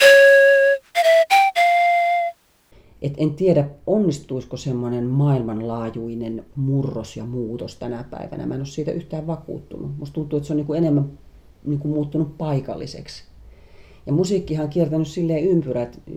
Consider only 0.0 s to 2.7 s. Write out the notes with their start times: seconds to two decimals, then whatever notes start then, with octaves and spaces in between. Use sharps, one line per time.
0.01 C#5
0.96 F5
1.04 E5
1.30 G5
1.56 F5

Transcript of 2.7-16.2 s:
Et en tiedä, onnistuisiko semmoinen maailmanlaajuinen murros ja muutos tänä päivänä. Mä en ole siitä yhtään vakuuttunut. Musta tuntuu, että se on niin kuin enemmän niin kuin muuttunut paikalliseksi. Ja musiikkihan on kiertänyt silleen ympyrät,